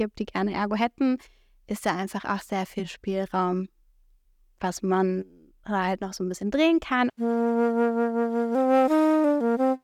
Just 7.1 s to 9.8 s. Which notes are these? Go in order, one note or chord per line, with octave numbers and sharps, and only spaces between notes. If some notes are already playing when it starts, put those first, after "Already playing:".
A#3
C4
D#4
D4
A#3
C4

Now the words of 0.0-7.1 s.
gibt, die gerne Ergo hätten, ist da einfach auch sehr viel Spielraum, was man halt noch so ein bisschen drehen kann.